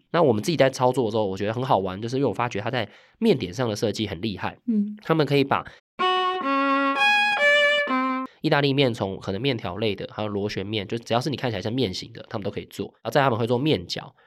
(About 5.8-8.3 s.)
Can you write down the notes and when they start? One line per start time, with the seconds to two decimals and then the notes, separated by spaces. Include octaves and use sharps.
5.99 F#4
6.44 C#4
6.98 G#5
7.39 D5
7.90 C4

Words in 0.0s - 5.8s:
那我们自己在操作的时候，我觉得很好玩，就是因为我发觉他在面点上的设计很厉害，嗯，他们可以把